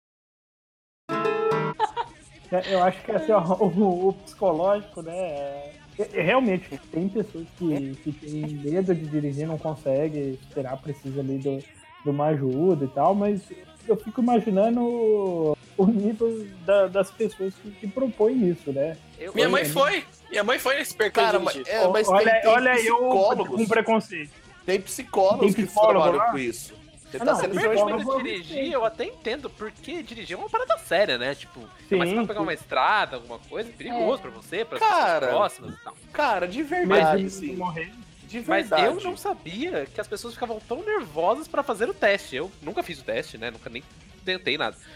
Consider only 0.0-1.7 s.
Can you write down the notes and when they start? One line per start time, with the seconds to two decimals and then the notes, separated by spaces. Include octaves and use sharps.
1.09 G#3 A3 E4
1.25 G#4 A4
1.51 D#3 G3 A3